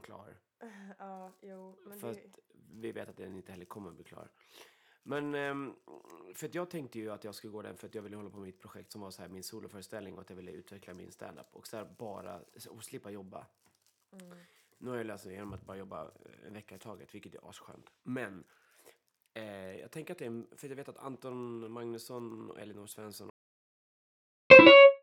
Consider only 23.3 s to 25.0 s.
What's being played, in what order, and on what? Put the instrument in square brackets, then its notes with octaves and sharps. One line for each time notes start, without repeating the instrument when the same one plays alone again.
[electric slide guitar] C5
E4
C#5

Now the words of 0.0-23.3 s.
klar. Ja, jo. Men För det, att vi vet att den inte heller kommer att bli klar. Men ehm, för att jag tänkte ju att jag skulle gå den för att jag ville hålla på med mitt projekt som var så här min soloföreställning och att jag ville utveckla min standup och så bara och slippa jobba. Nu har jag löst det genom att bara jobba en vecka i taget, vilket är asskönt. Men eh, jag tänker att det är, en- för jag vet att Anton Magnusson, Elinor Svensson